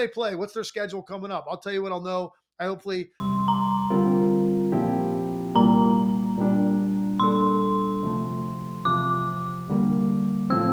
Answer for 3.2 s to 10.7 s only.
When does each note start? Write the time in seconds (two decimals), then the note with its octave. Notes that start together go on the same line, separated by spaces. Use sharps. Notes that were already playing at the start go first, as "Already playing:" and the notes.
Already playing: E2 C3 G3 C6
3.48 A#5
3.90 D3 G3 C4 F4 A#4
4.72 A#2 F3 C4 E4 G4
5.55 C2 A#2 G3 A#3 A#5
6.38 A#2 G3 D4
7.20 A#2 G3 D4 A4 C6
8.03 D2 C3 F3 A3
8.85 E2 C3 F3 D6
9.68 D2 D3 G3 A#3
10.50 A2 F3 C4 E6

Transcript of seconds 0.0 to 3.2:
they play? What's their schedule coming up? I'll tell you what I'll know. I hopefully